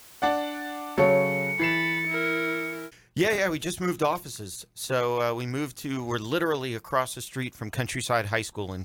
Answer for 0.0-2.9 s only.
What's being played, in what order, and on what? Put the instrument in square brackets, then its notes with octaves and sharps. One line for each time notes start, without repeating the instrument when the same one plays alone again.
[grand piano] D4 D5 F#5
[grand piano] C#3 F#3 [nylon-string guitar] A4 C#5 [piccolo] C#7
[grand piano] E3 C7 E7 [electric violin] B5 A6
[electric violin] E4 A#4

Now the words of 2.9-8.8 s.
Yeah, yeah, we just moved offices. So uh, we moved to, we're literally across the street from Countryside High School in